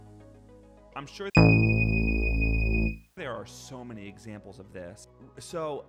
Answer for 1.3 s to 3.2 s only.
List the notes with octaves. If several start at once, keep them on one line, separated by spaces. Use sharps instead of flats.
A1 D#7